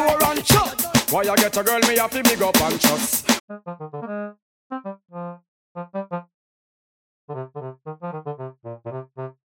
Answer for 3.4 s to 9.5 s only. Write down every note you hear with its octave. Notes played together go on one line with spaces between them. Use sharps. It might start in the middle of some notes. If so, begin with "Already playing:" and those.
G#3
F3
D#3
D3
A#3
G#3
C4
G3
F3
F3
G3
F3
D3
C3
D3
C3
D#3
F3
D#3
D3
C3
A#2
A#2
C3
C3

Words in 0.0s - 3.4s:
Run chop? Why you get a girl, me have to big up and trust.